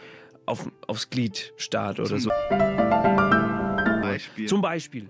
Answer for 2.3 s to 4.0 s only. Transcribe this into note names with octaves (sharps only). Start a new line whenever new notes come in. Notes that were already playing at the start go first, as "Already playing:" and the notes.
Already playing: D5 F5
G3 F5
E5
A2 D5 F5
F5 A5
G3 F5 A5
D6 F6
A2 E6 G6
G3
G6
A2 F6 A6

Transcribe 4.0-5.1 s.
Beispiel. Zum Beispiel.